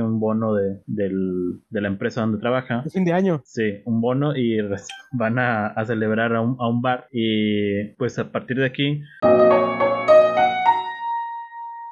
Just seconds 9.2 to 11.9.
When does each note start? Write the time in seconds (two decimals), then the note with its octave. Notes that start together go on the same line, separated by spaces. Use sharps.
9.22 A#1 A#2 F#3 C4 D#5
9.39 D#5
9.51 C#5
9.80 C#5
10.08 D#5
10.37 F#5
10.66 A#5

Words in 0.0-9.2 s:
un bono de, de la empresa donde trabaja. fin de año. Sí, un bono y van a, a celebrar a un, a un bar y pues a partir de aquí